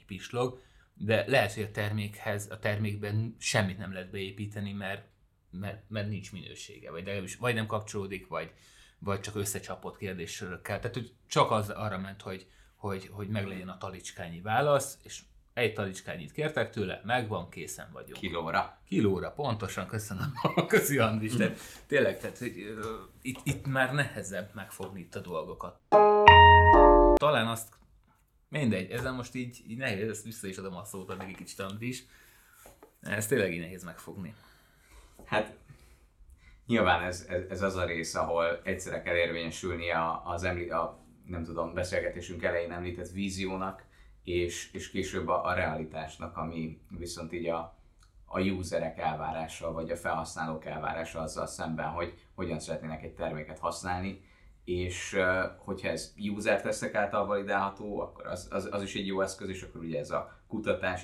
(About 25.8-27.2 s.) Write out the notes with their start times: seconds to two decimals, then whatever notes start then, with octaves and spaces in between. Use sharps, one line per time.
25.92 G#3 G#5
26.28 F2 A#5
26.73 F1 D4 F4 G#4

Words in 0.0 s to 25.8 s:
pislog, de lehet, hogy a termékhez, a termékben semmit nem lehet beépíteni, mert, mert, mert nincs minősége, vagy, legalábbis vagy nem kapcsolódik, vagy, vagy csak összecsapott kérdéssörökkel. Tehát, hogy csak az arra ment, hogy, hogy, hogy meglegyen a talicskányi válasz, és egy talicskányit kértek tőle, megvan, készen vagyunk. Kilóra. Kilóra, pontosan, köszönöm. Köszi Andris. Tehát, tényleg, tehát, hogy, ö, itt, itt már nehezebb megfogni itt a dolgokat.